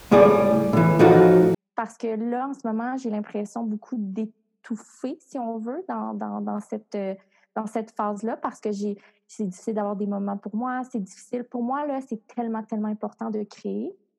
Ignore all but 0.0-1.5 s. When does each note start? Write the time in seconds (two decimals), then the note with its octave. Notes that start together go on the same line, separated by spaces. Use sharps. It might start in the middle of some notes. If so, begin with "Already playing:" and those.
0.11 C#2 A2 G3 G#4 D5
0.73 A2 E3
0.99 A2 E3 F3 D#4 F#4 A4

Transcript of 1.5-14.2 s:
Parce que là, en ce moment, j'ai l'impression beaucoup d'étouffer, si on veut, dans, dans, dans cette, dans cette phase-là, parce que j'ai, c'est difficile d'avoir des moments pour moi, c'est difficile. Pour moi, là, c'est tellement, tellement important de créer.